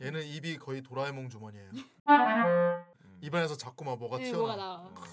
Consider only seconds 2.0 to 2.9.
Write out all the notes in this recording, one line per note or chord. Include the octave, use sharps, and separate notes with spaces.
D4
B3
A3
A#3
F3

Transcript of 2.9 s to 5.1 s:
입안에서 자꾸 막 뭐가 네, 뭐가 튀어나 나와.